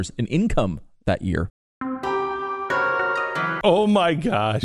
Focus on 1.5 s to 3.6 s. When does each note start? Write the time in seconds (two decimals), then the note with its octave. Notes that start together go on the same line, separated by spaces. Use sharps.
1.81 C4
2.03 G4 G5 A#5 B5
2.70 F#4 A#4 C5 C#5 B5
2.99 F#4
3.16 D#5 A#5
3.35 E3 F#3 B3